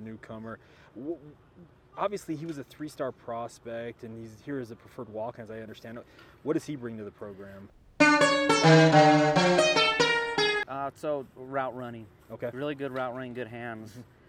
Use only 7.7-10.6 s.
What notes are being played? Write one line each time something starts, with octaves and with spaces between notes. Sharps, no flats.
D4
C#5
A4
D#3
D3
F3
D#5
A4
A#4
G#4